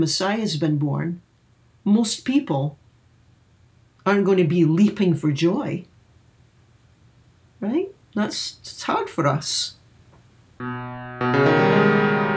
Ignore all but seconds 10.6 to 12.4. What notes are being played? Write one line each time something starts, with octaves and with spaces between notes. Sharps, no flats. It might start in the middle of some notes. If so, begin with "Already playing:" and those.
Already playing: B2
B2
C#3
D#3
G3
G#3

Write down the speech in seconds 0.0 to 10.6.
Messiah has been born, most people aren't going to be leaping for joy. Right? That's it's hard for us.